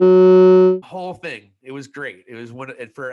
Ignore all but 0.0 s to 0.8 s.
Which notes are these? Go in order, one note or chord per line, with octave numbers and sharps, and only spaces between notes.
F#3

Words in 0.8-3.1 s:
whole thing. It was great. It was one for